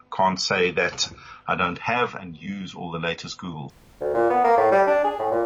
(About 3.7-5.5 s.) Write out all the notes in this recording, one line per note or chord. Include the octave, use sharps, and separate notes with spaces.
D2
A#2
B3
A#3
A2
G3
D4
G#4
A2
A#2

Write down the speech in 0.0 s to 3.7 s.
can't say that I don't have and use all the latest Google.